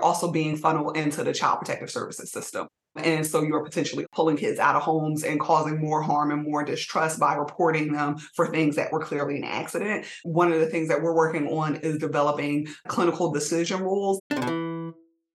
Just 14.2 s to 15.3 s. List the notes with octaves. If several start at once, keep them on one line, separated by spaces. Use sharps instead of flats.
D4
C3
B2
E3